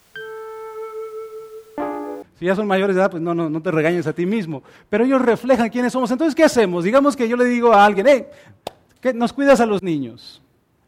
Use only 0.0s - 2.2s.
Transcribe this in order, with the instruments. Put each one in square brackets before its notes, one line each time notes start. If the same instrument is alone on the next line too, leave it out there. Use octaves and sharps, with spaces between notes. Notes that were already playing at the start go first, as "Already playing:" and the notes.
[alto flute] A4 [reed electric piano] G6
[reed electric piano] D4 F4 G#4
[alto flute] B4